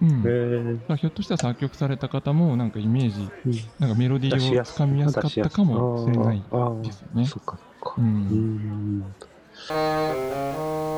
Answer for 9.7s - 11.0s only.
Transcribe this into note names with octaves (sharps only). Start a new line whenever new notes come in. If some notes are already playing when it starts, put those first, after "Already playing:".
Already playing: D#3
C3
C#3
D#3